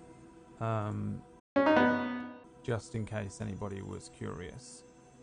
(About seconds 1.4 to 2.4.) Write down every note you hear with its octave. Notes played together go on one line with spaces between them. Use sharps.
C#4
D#4
B3